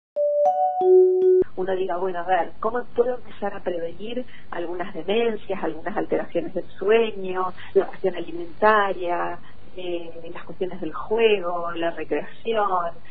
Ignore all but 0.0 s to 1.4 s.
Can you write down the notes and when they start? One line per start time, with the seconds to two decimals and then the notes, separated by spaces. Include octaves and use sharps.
0.16 D5
0.45 F#5
0.81 F#4
1.22 F#4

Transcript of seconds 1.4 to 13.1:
uno diga, bueno, a ver, ¿cómo puedo empezar a prevenir algunas demencias, algunas alteraciones del sueño, la cuestión alimentaria, eh, las cuestiones del juego, la recreación,